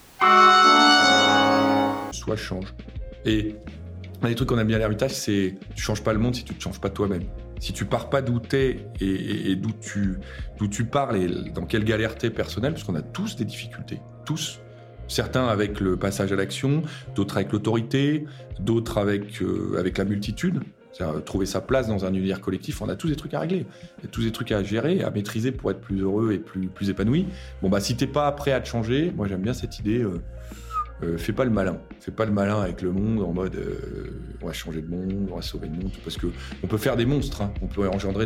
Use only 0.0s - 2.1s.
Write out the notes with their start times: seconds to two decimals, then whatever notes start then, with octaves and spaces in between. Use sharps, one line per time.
0.21 G#3 F#4 F#5 C6 D6 E6
0.64 A3 A#3 D4
0.99 A1 G#2 C#4